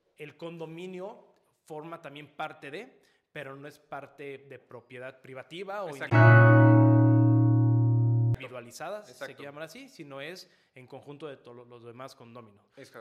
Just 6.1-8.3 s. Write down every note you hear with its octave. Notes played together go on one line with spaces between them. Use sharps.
A#2 C#4 D#4 E5 F#6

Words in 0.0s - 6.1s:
el condominio forma también parte de, pero no es parte de propiedad privativa o Exacto.